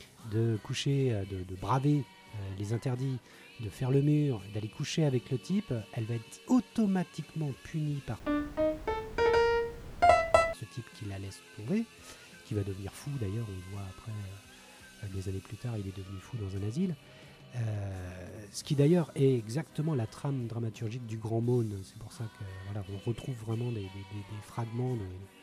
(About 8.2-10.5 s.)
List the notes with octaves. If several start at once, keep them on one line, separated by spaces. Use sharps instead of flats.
D4
D#4
A4
A#4
A4
A#4
F5
E5
E5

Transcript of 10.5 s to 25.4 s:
ce type qui la laisse tomber, qui va devenir fou d'ailleurs, on le voit après, euh, des années plus tard, il est devenu fou dans un asile. Euh, ce qui d'ailleurs est exactement la trame dramaturgique du Grand Maune, c'est pour ça que voilà, on retrouve vraiment des, fragments